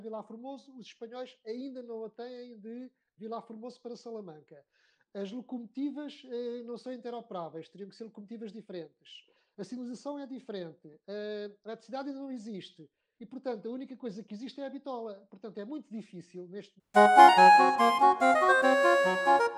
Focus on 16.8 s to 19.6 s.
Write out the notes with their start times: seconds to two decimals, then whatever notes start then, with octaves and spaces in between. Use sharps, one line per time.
16.96 G#3 F#5
17.16 C#4 F4 C6
17.28 A#5
17.37 F#3 G#5
17.59 C4 F#4
17.79 A#3 C6
18.00 C#4 F#4
18.21 C4 F5
18.35 D#5
18.42 F#4
18.49 C5
18.63 C4 C#5
18.84 F4
19.04 F#3
19.26 C#4 F4
19.39 A#4